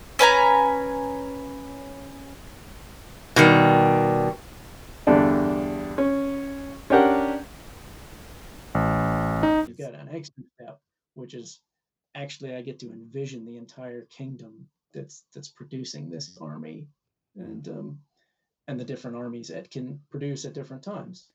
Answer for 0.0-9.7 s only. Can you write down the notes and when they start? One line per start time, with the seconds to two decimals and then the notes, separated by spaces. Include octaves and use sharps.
0.19 C#4 B4 G#5 A#5
3.36 B2 D#3 G3
5.07 E2 G2 D3 D4
5.98 C#4
6.90 C#4 D4 G4 A#4 F#5
8.75 A1
9.43 D#4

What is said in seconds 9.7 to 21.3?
you've got an extra step which is actually I get to envision the entire kingdom that's that's producing this army, and um, and the different armies it can produce at different times.